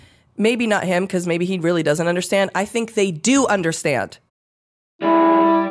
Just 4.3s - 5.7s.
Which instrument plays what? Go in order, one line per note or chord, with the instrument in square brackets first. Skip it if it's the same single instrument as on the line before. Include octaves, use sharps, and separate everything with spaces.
[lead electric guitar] G3 G#3 [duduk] E4
[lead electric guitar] G3